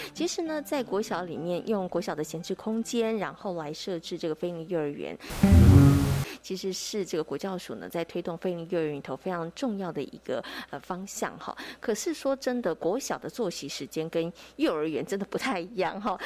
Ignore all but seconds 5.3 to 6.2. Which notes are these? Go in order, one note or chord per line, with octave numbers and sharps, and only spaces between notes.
G3
E2
A#2
F#2
C#3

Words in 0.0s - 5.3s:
其实呢，在国小里面用国小的闲置空间，然后来设置这个飞鹰幼儿园，